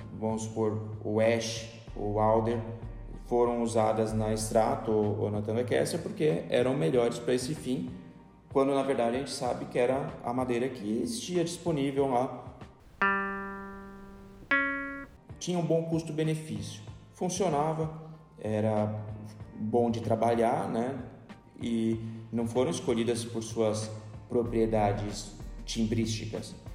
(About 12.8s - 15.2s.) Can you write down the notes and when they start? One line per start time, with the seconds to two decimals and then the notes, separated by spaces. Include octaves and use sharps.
13.02 G3
14.51 C#4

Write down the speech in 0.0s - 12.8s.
vamos supor, o ash, o Alder foram usadas na Strato ou na Telecaster porque eram melhores para esse fim, quando na verdade a gente sabe que era a madeira que existia disponível lá,